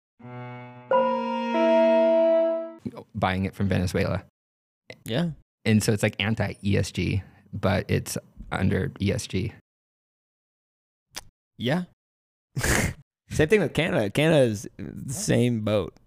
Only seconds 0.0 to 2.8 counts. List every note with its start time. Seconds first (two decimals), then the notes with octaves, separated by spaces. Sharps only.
0.22 B2
0.91 A#3 A#4 C5 B5
1.55 E4